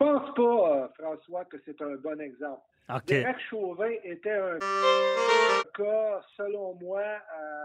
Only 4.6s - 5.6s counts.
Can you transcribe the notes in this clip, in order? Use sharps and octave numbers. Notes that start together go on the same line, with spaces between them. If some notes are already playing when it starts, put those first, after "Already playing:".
Already playing: G3
C5
A#3
A3 A#4
G3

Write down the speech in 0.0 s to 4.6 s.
pense pas, François, que c'est un bon exemple. Okay. Derek Chauvin était un